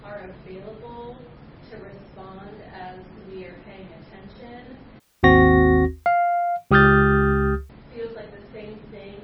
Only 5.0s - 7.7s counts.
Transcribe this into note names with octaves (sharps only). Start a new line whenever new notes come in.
G#1 D#2 C4 F#4 A#6
F5
C#2 G4 D#6 F6 G6 A6